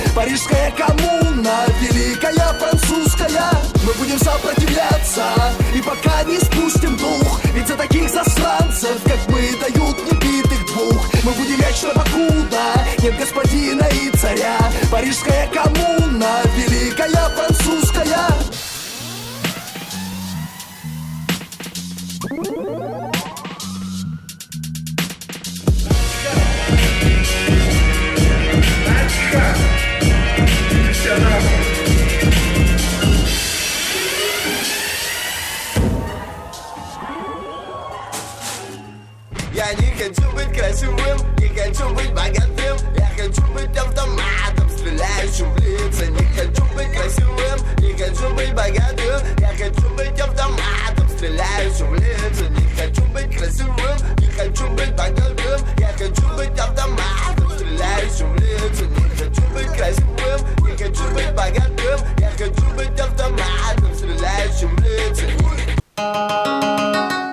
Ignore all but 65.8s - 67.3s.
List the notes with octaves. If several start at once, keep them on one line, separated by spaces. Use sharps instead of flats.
G#3
G#3
G#3
C#4
G#3
G#3
F#4
F#4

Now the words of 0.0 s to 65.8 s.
Парижская коммуна Великая французская. Мы будем сопротивляться И пока не спустим дух Ведь за таких засранцев, как мы, дают небитых двух. Мы будем вечно покуда Нет господина и царя. Парижская коммуна Великая французская يعني كان شوفت كاسوم يا كان شوفت بقدم يا يعني كان شوفت طمطم مع طمس بالله شوف ليه كان شوفت كاسوم يا كان شوفت بقدم يا يعني كان شوفت طمطم مع стреляющим в лица Не хочу быть красивым, не хочу быть богатым Я хочу быть автоматом, стреляющим в лица Не хочу быть красивым, не хочу быть богатым Я хочу быть автоматом, стреляющим в лица